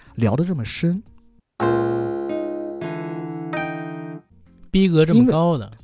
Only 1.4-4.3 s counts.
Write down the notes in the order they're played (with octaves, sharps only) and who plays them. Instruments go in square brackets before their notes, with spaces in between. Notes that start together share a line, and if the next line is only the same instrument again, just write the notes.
[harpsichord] C#2 C5 [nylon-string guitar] A#2
[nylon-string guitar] D#4
D3 E3
[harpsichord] D#4 G5